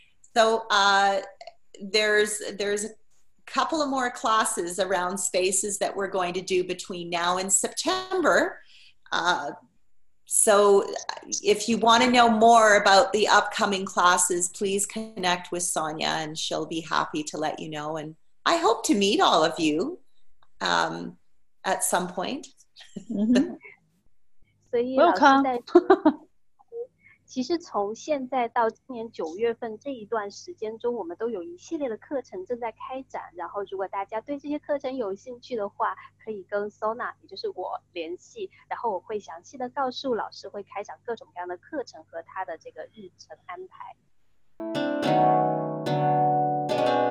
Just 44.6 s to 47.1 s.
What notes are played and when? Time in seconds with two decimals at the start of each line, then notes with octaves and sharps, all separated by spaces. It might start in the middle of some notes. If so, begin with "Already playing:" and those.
Already playing: A3 E4
44.75 C4 D4
45.02 D#3 F#3 A3 B3 C#4
45.86 D3 F#3 B3
46.69 B2 G#3 B3 D4
46.78 C#4
46.86 C4 D4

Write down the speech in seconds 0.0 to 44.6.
So uh, there's there's a couple of more classes around spaces that we're going to do between now and September. Uh, so if you want to know more about the upcoming classes, please connect with Sonia and she'll be happy to let you know. And I hope to meet all of you um, at some point. 嗯哼 所以老师 Welcome 在 其实从现在到今年九月份这一段时间中，我们都有一系列的课程正在开展。然后，如果大家对这些课程有兴趣的话，可以跟 Sonia，也就是我联系，然后我会详细的告诉老师会开展各种各样的课程和他的这个日程安排。